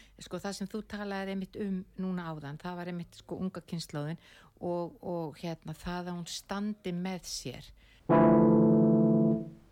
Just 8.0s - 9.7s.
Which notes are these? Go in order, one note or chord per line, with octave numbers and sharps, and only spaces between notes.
D3 E3 F3 A3 E4